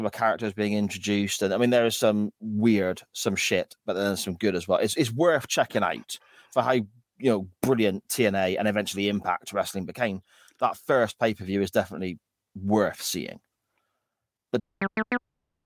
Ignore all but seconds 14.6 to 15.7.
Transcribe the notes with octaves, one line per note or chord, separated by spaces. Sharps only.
G3
A3
B3